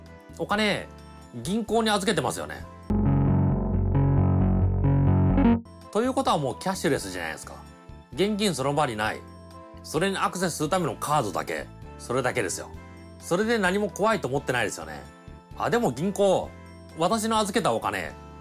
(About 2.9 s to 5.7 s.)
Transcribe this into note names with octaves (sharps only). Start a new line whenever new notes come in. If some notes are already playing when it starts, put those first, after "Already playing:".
Already playing: F#1 G#3
C#3
F#2
F#1
F#1
C#3
F#2
F#1
F#1
C#3
F#2
F#1
C#4
A#3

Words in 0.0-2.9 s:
お金、銀行に預けてますよね。